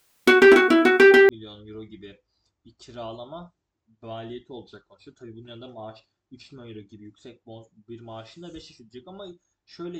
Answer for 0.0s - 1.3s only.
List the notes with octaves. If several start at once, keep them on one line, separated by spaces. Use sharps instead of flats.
F#4
G4
E4
F#4
E4
F#4
G4
G4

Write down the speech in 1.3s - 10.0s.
milyon euro gibi bir kiralama maliyeti olacak maçta. Tabii bunun yanında maaş 3 milyon euro gibi yüksek bir maaşın da Beşiktaş ödeyecek ama şöyle